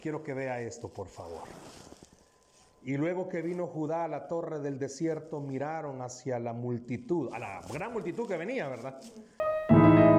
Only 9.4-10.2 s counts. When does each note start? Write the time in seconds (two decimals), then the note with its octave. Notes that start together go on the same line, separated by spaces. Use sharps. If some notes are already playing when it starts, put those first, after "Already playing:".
Already playing: D#5
9.69 A2 E3 G#3 D#4 E5
9.84 E5
9.97 D#5